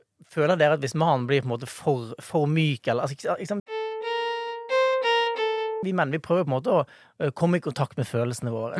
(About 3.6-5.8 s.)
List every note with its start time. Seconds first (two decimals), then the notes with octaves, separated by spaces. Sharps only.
3.68 A4
4.02 A#4
4.69 C5
5.03 A#4
5.37 A4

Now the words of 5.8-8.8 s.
Vi menn vi prøver på en måte å komme i kontakt med følelsene våre.